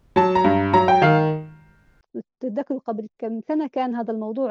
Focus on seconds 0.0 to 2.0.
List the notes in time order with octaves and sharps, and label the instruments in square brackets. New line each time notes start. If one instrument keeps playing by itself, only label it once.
[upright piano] F#3 A5
A#5
G2
F#3 A#5
G5
D#3 F5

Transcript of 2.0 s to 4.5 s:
تتذكروا قبل كم سنة كان هذا الموضوع